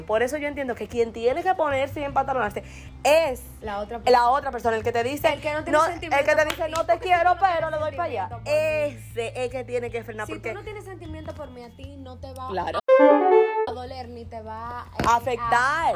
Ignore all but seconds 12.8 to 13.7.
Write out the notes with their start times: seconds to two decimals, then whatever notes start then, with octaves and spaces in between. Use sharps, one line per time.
12.89 C5
12.99 D4
13.10 G#4
13.21 F#4
13.31 A4